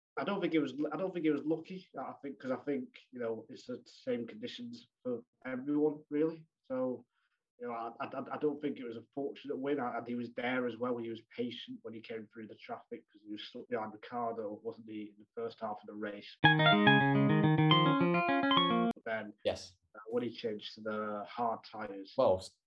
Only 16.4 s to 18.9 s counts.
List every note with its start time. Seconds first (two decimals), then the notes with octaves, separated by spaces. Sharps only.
16.44 D#3 G#5
16.59 D#4
16.66 F5
16.73 G#3
16.87 C#3 G#5
17.00 C#3
17.15 G#3
17.30 D#3
17.44 D#3
17.58 D#3
17.71 F3 C6
17.86 C#4
18.01 F3
18.14 F4
18.29 C#4
18.43 C#4
18.51 C6
18.57 F3 C#6
18.70 A#3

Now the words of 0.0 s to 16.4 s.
I don't think it was. I don't think it was lucky. I think because I think you know it's the same conditions for everyone really. So you know I, I, I don't think it was a fortunate win. I, and he was there as well. He was patient when he came through the traffic because he was stuck behind Ricciardo, wasn't he, in the first half of the race?